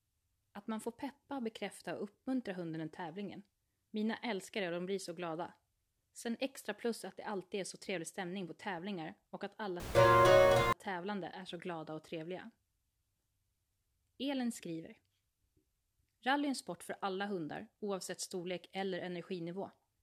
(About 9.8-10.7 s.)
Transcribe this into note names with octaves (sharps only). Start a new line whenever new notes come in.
A#2 F#3 A#3 F4
D#4 F#4
F#4
F4